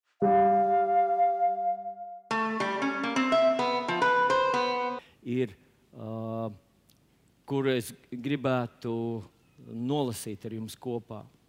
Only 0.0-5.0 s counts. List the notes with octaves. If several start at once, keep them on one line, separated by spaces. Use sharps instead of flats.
G3 F5
A3
G3
C#4
A#3
C4
E5
B3
F3
B4
C5
B3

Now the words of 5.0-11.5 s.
ir, uh, kur es gribētu nolasīt ar jums kopā.